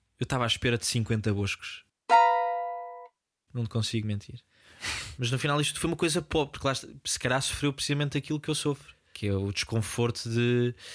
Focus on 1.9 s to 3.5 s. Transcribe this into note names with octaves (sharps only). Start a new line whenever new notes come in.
B4 F5 A#5 B5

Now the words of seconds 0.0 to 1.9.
eu estava à espera de 50 boscos.